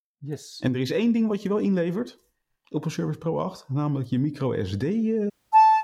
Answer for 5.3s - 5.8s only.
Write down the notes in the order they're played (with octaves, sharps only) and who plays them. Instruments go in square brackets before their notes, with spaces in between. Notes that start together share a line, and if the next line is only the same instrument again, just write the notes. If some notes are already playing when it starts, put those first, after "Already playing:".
[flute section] A5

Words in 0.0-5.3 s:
Yes. En er is één ding wat je wel inlevert op een Surface Pro 8. Namelijk je micro SD